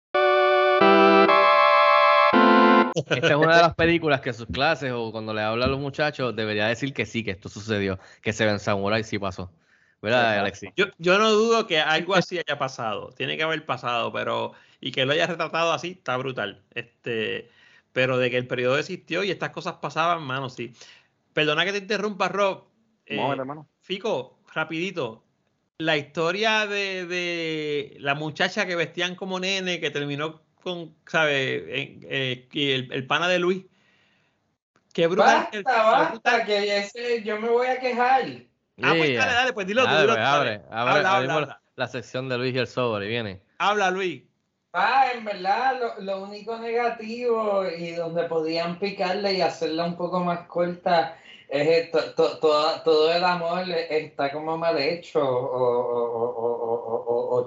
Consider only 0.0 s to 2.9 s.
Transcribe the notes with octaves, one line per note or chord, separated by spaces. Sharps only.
F#4 D5
G3 E4 G4 B4 E5
D5 E5 G#5 C6 C#6
A3 B3 C4 F4